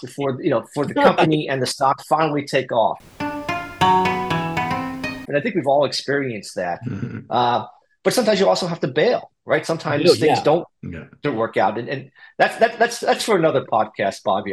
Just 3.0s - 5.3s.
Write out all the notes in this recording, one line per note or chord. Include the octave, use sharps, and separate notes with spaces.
D4
F4
F#3
B3
E3
B3
C4
D#5